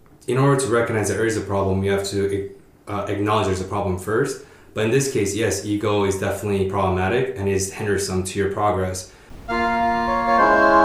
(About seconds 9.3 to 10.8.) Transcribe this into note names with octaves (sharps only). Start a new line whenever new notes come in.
A#3 F4 F5
C#5
C#5
G#3 C#4 E4 C5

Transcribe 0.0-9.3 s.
in order to recognize that there is a problem, you have to uh, acknowledge there's a problem first but in this case, yes, ego is definitely problematic and is hindersome to your progress.